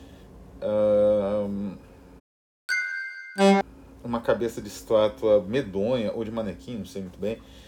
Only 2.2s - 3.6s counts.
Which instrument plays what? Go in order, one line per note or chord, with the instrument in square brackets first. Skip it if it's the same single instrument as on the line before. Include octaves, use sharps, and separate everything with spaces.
[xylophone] F#6 G6 C7
[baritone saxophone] G3 [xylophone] G6